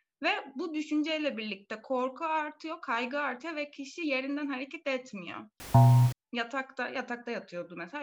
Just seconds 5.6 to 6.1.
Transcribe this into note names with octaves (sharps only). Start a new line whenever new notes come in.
B2